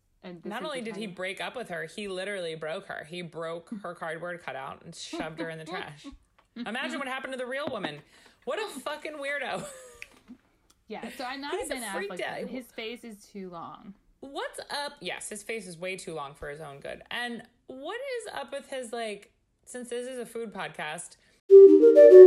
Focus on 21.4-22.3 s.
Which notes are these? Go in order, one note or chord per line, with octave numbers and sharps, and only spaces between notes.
G4
D#4
A#4
D5
F#4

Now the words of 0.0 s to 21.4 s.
And Not only did he break up with her, he literally broke her. He broke her cardboard cutout and shoved her in the trash. Imagine what happened to the real woman. What a fucking weirdo. yeah, so I'm not He's a a Ben Affleck. fan. His face is too long. What's up? Yes, his face is way too long for his own good. And what is up with his like? Since this is a food podcast,